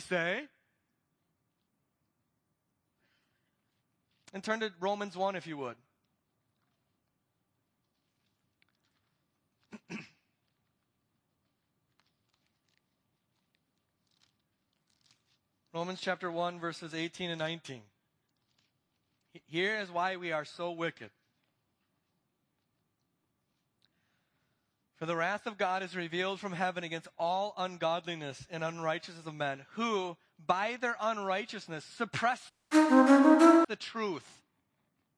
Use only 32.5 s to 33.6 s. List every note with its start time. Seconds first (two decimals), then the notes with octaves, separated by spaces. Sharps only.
32.73 D#4
32.89 C4
33.06 C#4
33.23 D#4
33.39 E4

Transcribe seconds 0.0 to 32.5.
say? And turn to Romans 1 if you would. Romans chapter 1, verses 18 and 19. Here is why we are so wicked. For the wrath of God is revealed from heaven against all ungodliness and unrighteousness of men, who, by their unrighteousness, suppress